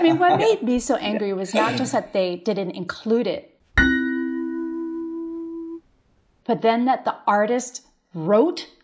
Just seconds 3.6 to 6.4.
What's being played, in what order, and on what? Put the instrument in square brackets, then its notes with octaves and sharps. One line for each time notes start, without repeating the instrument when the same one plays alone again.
[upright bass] C4 D#4 [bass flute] E4 [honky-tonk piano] F#6 A#6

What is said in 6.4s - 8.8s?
but then that the artist wrote